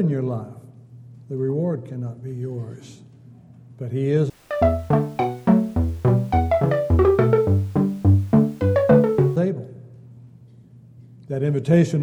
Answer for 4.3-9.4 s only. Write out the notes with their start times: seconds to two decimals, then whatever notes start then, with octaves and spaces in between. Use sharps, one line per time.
4.51 D5
4.62 E2 E5
4.90 D3 A3
5.19 B2 F#5
5.47 F#3 A3
5.76 E2
6.05 B2 G3
6.32 E2 F#5
6.51 E5
6.61 C#3 E3
6.71 D5
6.90 E2
6.99 F#4
7.05 G4
7.19 B2 A3 A4
7.33 A4
7.47 G2
7.76 D3 G3
8.05 G2
8.33 D3 A3
8.61 G2 B4
8.76 C#5
8.89 D3 A3 B4
9.04 A4
9.18 C#3 F#4